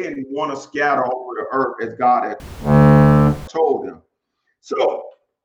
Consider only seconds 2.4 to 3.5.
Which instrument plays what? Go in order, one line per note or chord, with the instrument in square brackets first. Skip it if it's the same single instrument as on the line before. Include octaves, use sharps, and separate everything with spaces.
[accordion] D2